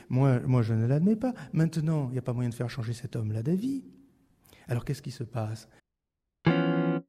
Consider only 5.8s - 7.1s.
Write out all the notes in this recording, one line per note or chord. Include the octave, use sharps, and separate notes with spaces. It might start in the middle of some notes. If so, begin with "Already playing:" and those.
E3 F3 B3 C#4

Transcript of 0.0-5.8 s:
Moi, moi je ne l'admets pas. Maintenant, il n'y a pas moyen de faire changer cet homme-là d'avis. Alors qu'est-ce qui se passe?